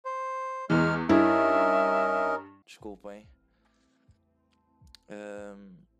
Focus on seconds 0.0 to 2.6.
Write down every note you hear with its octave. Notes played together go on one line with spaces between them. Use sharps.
C5
E2 E3 G#3 F6
G2 C#4 D#4 E4 A#4 E5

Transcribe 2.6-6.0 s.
desculpem. Uh,